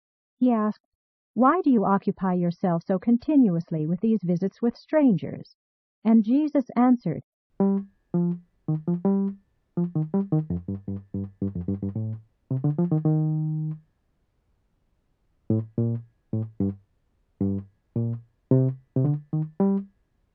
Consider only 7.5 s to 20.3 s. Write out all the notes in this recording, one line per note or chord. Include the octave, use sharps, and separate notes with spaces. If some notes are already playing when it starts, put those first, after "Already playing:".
G3
F3
D#3
F3
G3
F3
D#3
G3
D#3
F2
G2
G2
G2
G2
F2
G2
G2
A2
C3
D3
F3
D#3
D#3
A2
A#2
A2
G2
G2
A#2
C3
C3
D3
D#3
G3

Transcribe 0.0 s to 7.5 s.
He asked, Why do you occupy yourself so continuously with these visits with strangers? And Jesus answered,